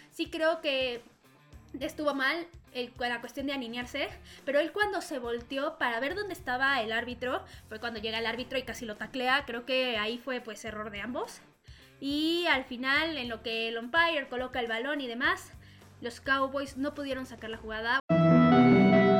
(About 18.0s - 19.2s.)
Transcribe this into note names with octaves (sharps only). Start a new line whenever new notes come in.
E3 E5
B3
C3 F#5
G3
G3 E5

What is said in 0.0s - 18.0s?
Sí creo que estuvo mal la cuestión de alinearse, pero él cuando se volteó para ver dónde estaba el árbitro, fue cuando llega el árbitro y casi lo taclea, creo que ahí fue pues error de ambos. Y al final, en lo que el umpire coloca el balón y demás, los Cowboys no pudieron sacar la jugada.